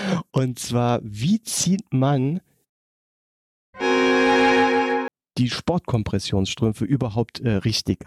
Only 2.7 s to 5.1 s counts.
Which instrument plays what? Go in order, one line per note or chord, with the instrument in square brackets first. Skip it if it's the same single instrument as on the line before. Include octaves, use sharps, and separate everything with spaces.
[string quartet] C4 F#4 A#4 G#5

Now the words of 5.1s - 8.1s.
die Sportkompressionsstrümpfe überhaupt äh, richtig